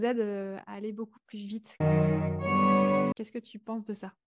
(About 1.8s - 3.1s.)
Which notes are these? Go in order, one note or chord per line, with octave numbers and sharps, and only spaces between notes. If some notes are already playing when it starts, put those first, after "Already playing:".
Already playing: F#2 D#3 F#3
D3 G3 B3 C#5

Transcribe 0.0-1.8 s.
aide à aller beaucoup plus vite.